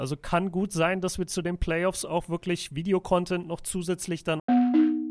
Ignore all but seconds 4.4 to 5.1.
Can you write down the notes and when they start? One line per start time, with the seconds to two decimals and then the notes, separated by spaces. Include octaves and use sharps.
4.48 B3
4.74 D#4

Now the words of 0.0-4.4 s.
Also kann gut sein, dass wir zu den Playoffs auch wirklich Videocontent noch zusätzlich dann